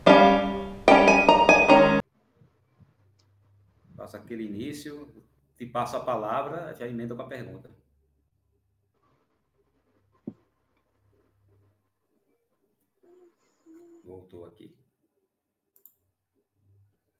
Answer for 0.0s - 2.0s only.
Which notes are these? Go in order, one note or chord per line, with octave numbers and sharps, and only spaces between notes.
G3 C#4 F5
G3 C#4 G5
G#5
A#5
G#5
D#3 G#3 C#4 A#5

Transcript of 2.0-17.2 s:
Faço aquele início, te passo a palavra, já emenda com a pergunta. Voltou aqui.